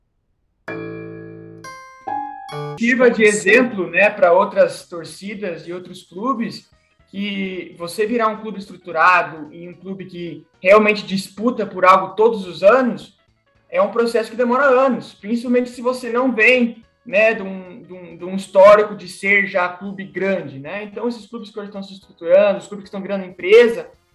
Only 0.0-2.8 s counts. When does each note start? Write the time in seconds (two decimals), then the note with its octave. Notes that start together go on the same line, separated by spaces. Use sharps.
0.68 A1 G#6 D7
1.64 C5
2.07 G5 G#5
2.49 D3 C#6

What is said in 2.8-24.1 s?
Sirva de exemplo, né, para outras torcidas e outros clubes que você virar um clube estruturado e um clube que realmente disputa por algo todos os anos é um processo que demora anos, principalmente se você não vem né, de um, de um, de um histórico de ser já clube grande, né? Então esses clubes que hoje estão se estruturando, os clubes que estão virando empresa,